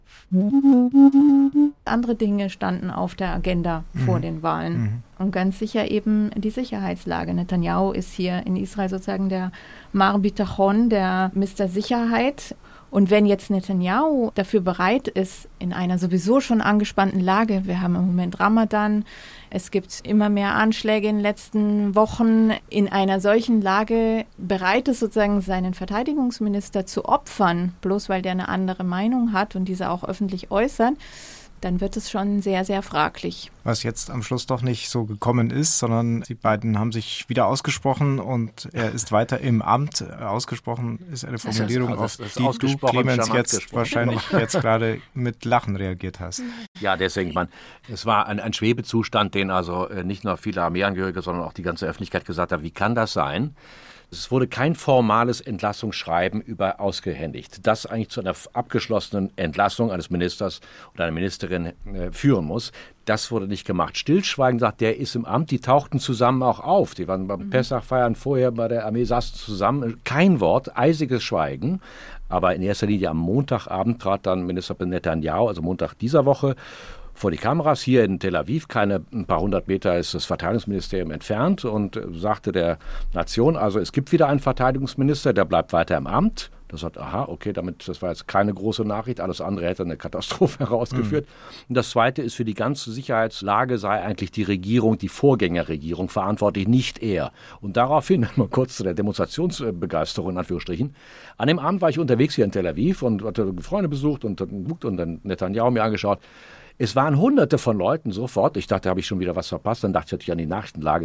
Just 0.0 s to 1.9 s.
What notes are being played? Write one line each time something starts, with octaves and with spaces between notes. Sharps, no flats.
F#3
G#3
C#4
C#4
B3
C#4
C#4
D4
C#4
D4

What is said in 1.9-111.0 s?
andere Dinge standen auf der Agenda mhm. vor den Wahlen. Mhm. Und ganz sicher eben die Sicherheitslage. Netanyahu ist hier in Israel sozusagen der Mar Bitachon, der Mr. Sicherheit. Und wenn jetzt Netanyahu dafür bereit ist, in einer sowieso schon angespannten Lage, wir haben im Moment Ramadan, es gibt immer mehr Anschläge in den letzten Wochen, in einer solchen Lage bereit ist, sozusagen seinen Verteidigungsminister zu opfern, bloß weil der eine andere Meinung hat und diese auch öffentlich äußert, dann wird es schon sehr, sehr fraglich. Was jetzt am Schluss doch nicht so gekommen ist, sondern die beiden haben sich wieder ausgesprochen und er ist weiter im Amt. Ausgesprochen ist eine Formulierung, auf die du, Clemens, jetzt wahrscheinlich jetzt gerade mit Lachen reagiert hast. Ja, deswegen, man, es war ein, ein Schwebezustand, den also äh, nicht nur viele Armeeangehörige, sondern auch die ganze Öffentlichkeit gesagt hat, wie kann das sein? Es wurde kein formales Entlassungsschreiben über ausgehändigt, das eigentlich zu einer abgeschlossenen Entlassung eines Ministers oder einer Ministerin äh, führen muss. Das wurde nicht gemacht. Stillschweigen sagt, der ist im Amt. Die tauchten zusammen auch auf. Die waren beim mhm. Pessachfeiern vorher bei der Armee, saßen zusammen. Kein Wort, eisiges Schweigen. Aber in erster Linie am Montagabend trat dann Minister Netanyahu, also Montag dieser Woche, vor die Kameras hier in Tel Aviv. Keine ein paar hundert Meter ist das Verteidigungsministerium entfernt und sagte der Nation, also es gibt wieder einen Verteidigungsminister, der bleibt weiter im Amt. Das hat, aha, okay, damit, das war jetzt keine große Nachricht, alles andere hätte eine Katastrophe herausgeführt. Mhm. Und das Zweite ist, für die ganze Sicherheitslage sei eigentlich die Regierung, die Vorgängerregierung verantwortlich, nicht er. Und daraufhin, mal kurz zu der Demonstrationsbegeisterung in Anführungsstrichen, an dem Abend war ich unterwegs hier in Tel Aviv und hatte Freunde besucht und, und, und dann Netanyahu mir angeschaut. Es waren hunderte von Leuten sofort. Ich dachte, habe ich schon wieder was verpasst. Dann dachte ich natürlich an die Nachrichtenlage,